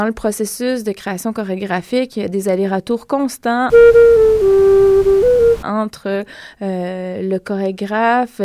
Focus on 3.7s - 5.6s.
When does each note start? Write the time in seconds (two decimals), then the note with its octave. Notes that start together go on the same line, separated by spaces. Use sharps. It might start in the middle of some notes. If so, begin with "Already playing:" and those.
3.72 A#4
3.94 A#4
4.16 A4
4.38 A4
4.41 G4
5.05 G4
5.22 B4
5.39 A#4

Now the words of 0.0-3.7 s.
le processus de création chorégraphique, il y a des allers-retours constants